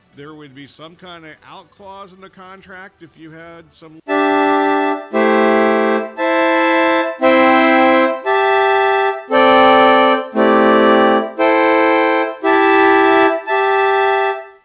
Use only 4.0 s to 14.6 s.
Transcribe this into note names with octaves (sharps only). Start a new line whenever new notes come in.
D4 G4 E5 A5
A3 E4 G4 C5 E5
E4 C5 E5 A5
C4 E4 C5 E5 G5
G4 E5 A5
C4 A4 D5 G5
A3 C4 E4 G4 D5
E4 A4 C5 G5
E4 G4 E5 A5
G4 E5 A5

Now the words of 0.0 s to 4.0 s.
there would be some kind of out clause in the contract if you had some